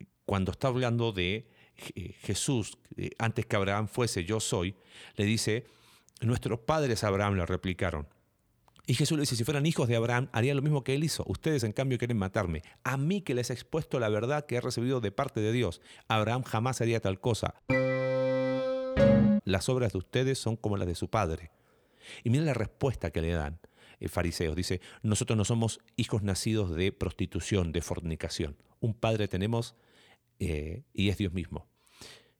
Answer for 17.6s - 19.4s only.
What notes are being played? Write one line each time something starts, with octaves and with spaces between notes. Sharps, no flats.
C3 C4 B6 D7
C#2 A#2 G#3 C#5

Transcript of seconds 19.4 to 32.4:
Las obras de ustedes son como las de su padre. Y miren la respuesta que le dan eh, fariseos. Dice, nosotros no somos hijos nacidos de prostitución, de fornicación. Un padre tenemos eh, y es Dios mismo.